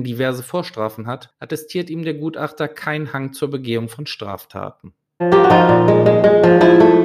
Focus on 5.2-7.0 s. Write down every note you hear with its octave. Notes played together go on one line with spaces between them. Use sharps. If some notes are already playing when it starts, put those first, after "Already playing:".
Already playing: F3 C#5
A#3 F4 G4
F#4
F3 D#4 F4
A#2
G#3
G#3
G#3
F3
F3 E4
A3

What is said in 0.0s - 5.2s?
diverse Vorstrafen hat, attestiert ihm der Gutachter keinen Hang zur Begehung von Straftaten.